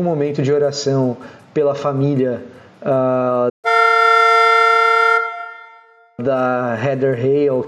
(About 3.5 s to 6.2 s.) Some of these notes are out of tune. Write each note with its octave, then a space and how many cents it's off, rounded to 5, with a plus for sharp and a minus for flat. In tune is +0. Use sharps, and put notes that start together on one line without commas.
A#4 -45 F5 +0